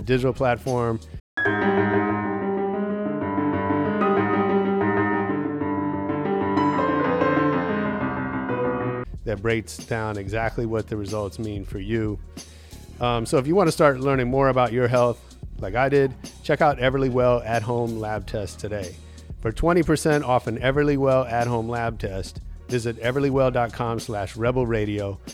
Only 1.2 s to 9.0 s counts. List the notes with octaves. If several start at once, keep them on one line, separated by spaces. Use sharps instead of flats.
G#6
G#2 G6
G3
G#2
G#2
G#2
G3
G3
G3
G#3
G#3
D3
G2
D3
G2
D3
G#3
G3 D#6
G#2
G3
G3
G3
G#2
G#2
G3
D3
D3
G2
D3
G2
D3
G3
G2
D3 B5
F2
C5
D3
F2 B4
D3 C5
D3
F2
G#3
C2
C2
C2
C2
B2 B4
C2
B2